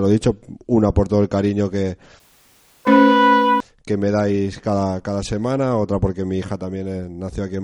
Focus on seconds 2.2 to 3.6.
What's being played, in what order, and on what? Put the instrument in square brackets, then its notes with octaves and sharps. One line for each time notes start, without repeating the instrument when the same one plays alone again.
[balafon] A3 C#4 C5 [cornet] B4